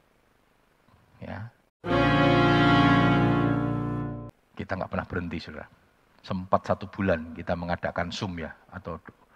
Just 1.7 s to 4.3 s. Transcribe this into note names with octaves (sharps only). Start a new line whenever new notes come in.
A#1 D3 F3 C#4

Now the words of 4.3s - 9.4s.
kita nggak pernah berhenti saudara sempat satu bulan kita mengadakan zoom ya atau